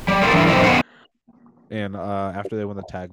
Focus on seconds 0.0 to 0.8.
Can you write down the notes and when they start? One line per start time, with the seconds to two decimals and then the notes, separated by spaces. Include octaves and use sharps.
0.08 G3
0.22 A3 C4 D4 F4 G#4 A#4
0.33 E3 D4 E4
0.47 F#2 B2 C4 D#4 G4 C5
0.64 B3 G#4 B4 F5 F#5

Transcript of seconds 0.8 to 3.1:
And uh, after they win the tag